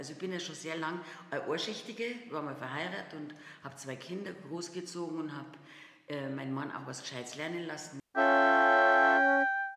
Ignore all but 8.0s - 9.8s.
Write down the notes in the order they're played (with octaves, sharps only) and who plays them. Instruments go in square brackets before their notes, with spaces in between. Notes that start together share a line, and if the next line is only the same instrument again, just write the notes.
[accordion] C#4 [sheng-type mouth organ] F4 A4 E5 [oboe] G5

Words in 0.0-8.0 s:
Also ich bin ja schon sehr lang eine Ohrschichtige, war mal verheiratet und habe zwei Kinder großgezogen und habe äh, meinen Mann auch was Gescheites lernen lassen.